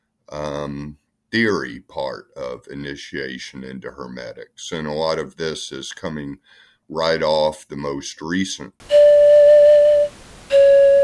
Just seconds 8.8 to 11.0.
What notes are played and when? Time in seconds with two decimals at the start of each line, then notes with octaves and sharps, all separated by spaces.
8.91 D5
10.51 C#5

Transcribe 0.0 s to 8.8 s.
um, theory part of initiation into hermetics. And a lot of this is coming right off the most recent